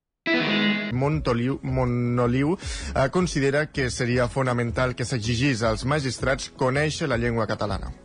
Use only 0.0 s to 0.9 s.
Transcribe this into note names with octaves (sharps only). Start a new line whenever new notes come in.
E4
B3
D#3
G#3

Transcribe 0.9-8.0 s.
Montoliu, Monoliu eh, considera que seria fonamental que s'exigís als magistrats conèixer la llengua catalana.